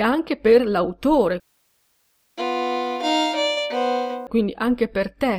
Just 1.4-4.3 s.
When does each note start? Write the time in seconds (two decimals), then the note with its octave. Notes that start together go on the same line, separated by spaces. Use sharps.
2.37 B3 F4
3.02 D#4 F5
3.36 D5
3.69 B3 C5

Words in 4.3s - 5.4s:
quindi anche per te,